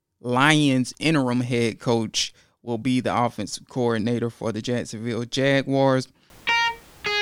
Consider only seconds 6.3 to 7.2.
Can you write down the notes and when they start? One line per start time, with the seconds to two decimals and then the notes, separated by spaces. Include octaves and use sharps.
6.49 A#4
7.06 G#4